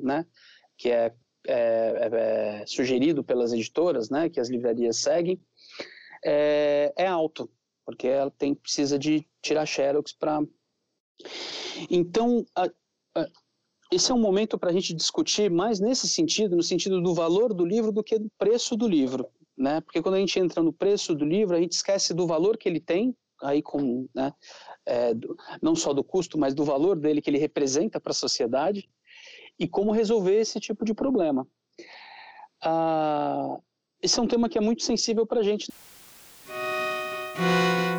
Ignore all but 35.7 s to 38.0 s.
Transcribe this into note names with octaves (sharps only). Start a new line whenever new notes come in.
F#4 D#5
F3 F#4 B4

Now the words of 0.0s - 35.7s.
né, que é é, é, é, sugerido pelas editoras, né, que as livrarias seguem, é, é alto, porque ela tem precisa de tirar xerox para. Então, a, a, esse é um momento para a gente discutir mais nesse sentido, no sentido do valor do livro do que do preço do livro. né? Porque quando a gente entra no preço do livro, a gente esquece do valor que ele tem, aí com, né, é, do, não só do custo, mas do valor dele que ele representa para a sociedade e como resolver esse tipo de problema. Ah, esse é um tema que é muito sensível para a gente